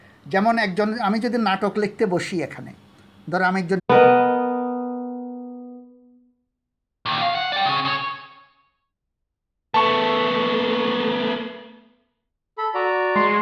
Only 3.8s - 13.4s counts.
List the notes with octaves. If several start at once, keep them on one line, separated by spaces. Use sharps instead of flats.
B3 A#4 D#5
A#2 D#3
F5
F#5
D5 G5
C#3 C#4
C#3 C#5
A3 B3 A5 C#6
A4 B5
F#4 D5 A#5
G#3 C6